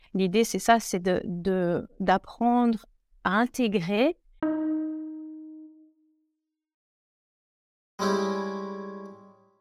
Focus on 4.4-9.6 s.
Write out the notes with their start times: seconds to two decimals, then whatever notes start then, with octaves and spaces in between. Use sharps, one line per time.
4.43 D#4
7.99 G3 G#3 C#4 E4 G4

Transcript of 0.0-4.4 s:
l'idée, c'est ça, c'est d'apprendre à intégrer